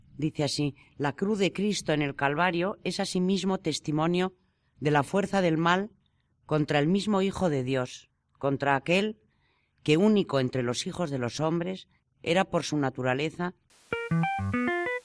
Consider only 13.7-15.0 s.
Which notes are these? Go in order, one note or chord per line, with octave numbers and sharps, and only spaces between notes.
A#4
E3
G5
G2
B3
F4
B4